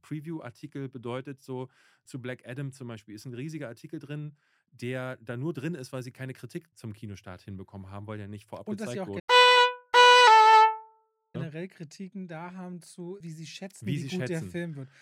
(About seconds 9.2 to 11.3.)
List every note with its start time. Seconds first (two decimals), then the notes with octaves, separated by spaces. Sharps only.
9.31 B4
9.95 B4
10.27 A4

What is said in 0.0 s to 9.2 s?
Preview-Artikel bedeutet so, zu Black Adam zum Beispiel ist ein riesiger Artikel drin, der da nur drin ist, weil sie keine Kritik zum Kinostart hinbekommen haben, weil der nicht vorab Und dass sie auch wurde.